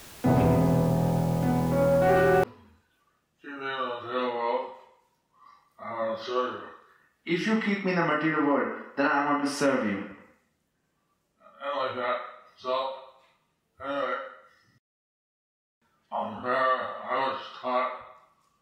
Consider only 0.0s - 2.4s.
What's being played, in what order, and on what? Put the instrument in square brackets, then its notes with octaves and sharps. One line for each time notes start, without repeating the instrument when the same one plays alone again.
[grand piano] E1 E2 C3 [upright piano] B3
[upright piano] B3
C#4
F#4
G4
F#4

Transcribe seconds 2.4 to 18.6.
keep me in the material world, I want to serve you. If you keep me in the material world, then I want to serve you. And like that. So, anyway, on prayer, I was taught